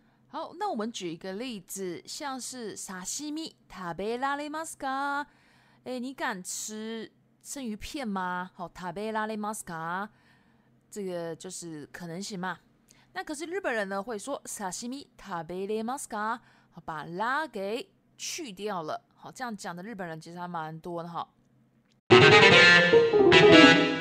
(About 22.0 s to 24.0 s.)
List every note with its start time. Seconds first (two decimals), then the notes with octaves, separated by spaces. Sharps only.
22.11 A#2 F#4
22.21 D#3 G#4
22.31 G#3 A4
22.41 G3 A#4
22.51 F3 B4
22.92 A#4
23.13 G#4
23.19 G4
23.25 F4
23.32 E3 F#4
23.42 G#4
23.48 E4
23.52 E3 D#4
23.62 D4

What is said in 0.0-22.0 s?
好，那我们举一个例子，像是沙西米塔贝拉雷马斯卡。哎，你敢吃生鱼片吗？好，塔贝拉雷马斯卡，这个就是可能性嘛。那可是日本人呢会说沙西米塔贝雷马斯卡。把拉给去掉了，好，这样讲的日本人其实还蛮多的哈。